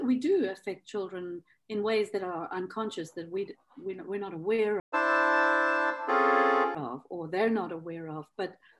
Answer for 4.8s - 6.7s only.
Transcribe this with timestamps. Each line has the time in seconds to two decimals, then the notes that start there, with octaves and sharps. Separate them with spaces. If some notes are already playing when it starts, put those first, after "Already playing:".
4.93 D4 E4 C5 A5 E6
6.08 C4 C#4 F4 G#4 A4